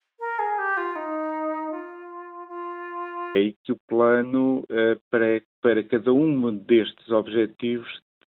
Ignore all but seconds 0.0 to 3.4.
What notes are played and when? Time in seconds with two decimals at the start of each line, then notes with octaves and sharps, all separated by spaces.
0.19 A#4
0.39 G#4
0.58 G4
0.77 F4
0.95 D#4
1.71 F4
2.48 F4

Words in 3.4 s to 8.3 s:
aí que o plano uh, para, para cada um destes objetivos